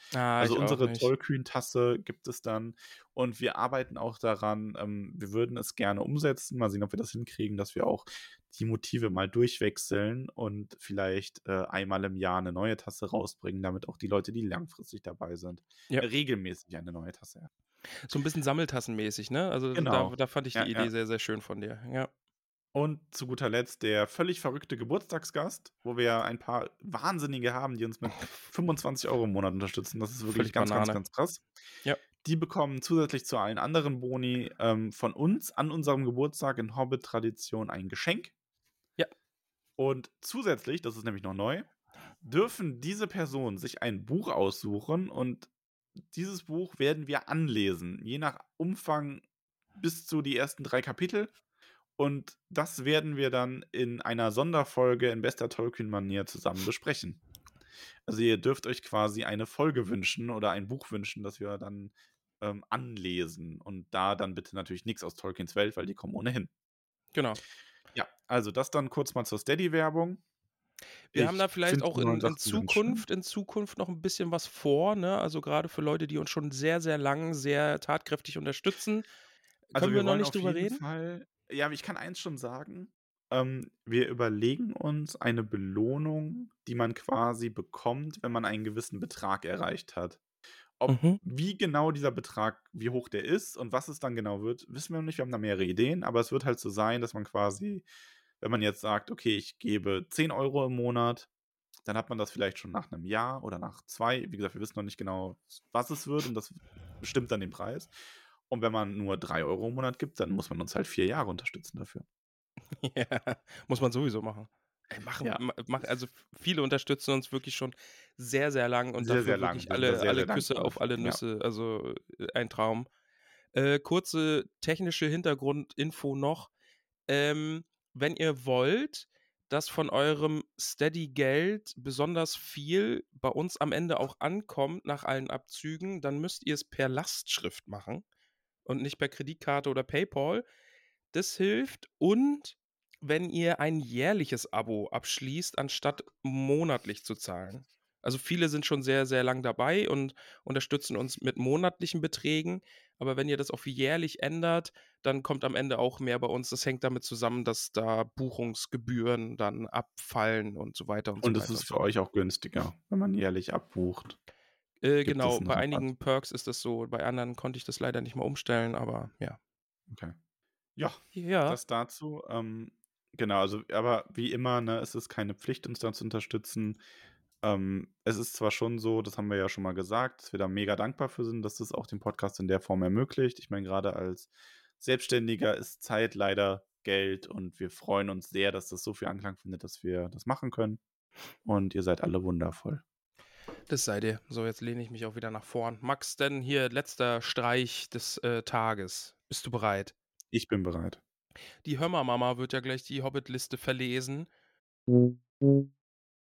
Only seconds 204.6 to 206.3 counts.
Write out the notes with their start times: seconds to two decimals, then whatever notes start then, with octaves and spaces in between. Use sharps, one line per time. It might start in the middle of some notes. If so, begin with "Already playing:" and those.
204.88 B2
205.42 C#3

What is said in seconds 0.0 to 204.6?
Ah, also unsere. Tollkühn-Tasse gibt es dann. Und wir arbeiten auch daran, ähm, wir würden es gerne umsetzen. Mal sehen, ob wir das hinkriegen, dass wir auch die Motive mal durchwechseln und vielleicht äh, einmal im Jahr eine neue Tasse rausbringen, damit auch die Leute, die langfristig dabei sind, Ja. regelmäßig eine neue Tasse haben. So ein bisschen Sammeltassenmäßig, ne? Also Genau. da, da fand ich die Ja, Idee ja. sehr, sehr schön von dir. Ja. Und zu guter Letzt der völlig verrückte Geburtstagsgast, wo wir ein paar Wahnsinnige haben, die uns mit 25 Euro im Monat unterstützen. Das ist wirklich Völlig ganz, ganz, Banane. ganz krass. Ja. Die bekommen zusätzlich zu allen anderen Boni ähm, von uns an unserem Geburtstag in Hobbit-Tradition ein Geschenk. Ja. Und zusätzlich, das ist nämlich noch neu, dürfen diese Personen sich ein Buch aussuchen und dieses Buch werden wir anlesen, je nach Umfang bis zu die ersten drei Kapitel. Und das werden wir dann in einer Sonderfolge in bester Tolkien-Manier zusammen besprechen. Also ihr dürft euch quasi eine Folge wünschen oder ein Buch wünschen, das wir dann ähm, anlesen. Und da dann bitte natürlich nichts aus Tolkiens Welt, weil die kommen ohnehin. Genau. Ja, also das dann kurz mal zur Steady-Werbung. Wir Ich haben da vielleicht auch in, in Zukunft, in Zukunft noch ein bisschen was vor, ne? Also gerade für Leute, die uns schon sehr, sehr lang, sehr tatkräftig unterstützen. Können wir, noch wollen nicht auf drüber jeden reden? Fall, ja, aber ich kann eins schon sagen. Ähm, wir überlegen uns eine Belohnung, die man quasi bekommt, wenn man einen gewissen Betrag erreicht hat. Ob Mhm. wie genau dieser Betrag, wie hoch der ist und was es dann genau wird, wissen wir noch nicht. Wir haben da mehrere Ideen, aber es wird halt so sein, dass man quasi, wenn man jetzt sagt, okay, ich gebe 10 Euro im Monat, dann hat man das vielleicht schon nach einem Jahr oder nach zwei. Wie gesagt, wir wissen noch nicht genau, was es wird und das bestimmt dann den Preis. Und wenn man nur 3 Euro im Monat gibt, dann muss man uns halt vier Jahre unterstützen dafür. Ja, muss man sowieso machen. Ey, machen, Ja. ma- mach, also viele unterstützen uns wirklich schon sehr, sehr lang und Sehr, dafür sehr lang. wirklich Wir sind alle, sehr, alle Küsse dankbar auf alle dafür. Ja. Nüsse. Also äh, ein Traum. Äh, kurze technische Hintergrundinfo noch. Ähm, wenn ihr wollt, dass von eurem Steady-Geld besonders viel bei uns am Ende auch ankommt nach allen Abzügen, dann müsst ihr es per Lastschrift machen und nicht per Kreditkarte oder PayPal. Das hilft und wenn ihr ein jährliches Abo abschließt, anstatt monatlich zu zahlen. Also viele sind schon sehr, sehr lang dabei und unterstützen uns mit monatlichen Beträgen. Aber wenn ihr das auf jährlich ändert, dann kommt am Ende auch mehr bei uns. Das hängt damit zusammen, dass da Buchungsgebühren dann abfallen und so weiter und, Und so es weiter. ist für euch auch günstiger, wenn man jährlich abbucht. Äh, genau, bei einigen Perks ist das so. Bei anderen konnte ich das leider nicht mal umstellen, aber ja. Okay. Ja, Ja, das dazu. Ähm, genau, also, aber wie immer, ne, es ist keine Pflicht, uns da zu unterstützen. Ähm, es ist zwar schon so, das haben wir ja schon mal gesagt, dass wir da mega dankbar für sind, dass das auch den Podcast in der Form ermöglicht. Ich meine, gerade als Selbstständiger ist Zeit leider Geld und wir freuen uns sehr, dass das so viel Anklang findet, dass wir das machen können. Und ihr seid alle wundervoll. Das sei dir. So, jetzt lehne ich mich auch wieder nach vorn. Max, denn hier letzter Streich des äh, Tages. Bist du bereit? Ich bin bereit. Die Hörmermama wird ja gleich die Hobbit-Liste verlesen.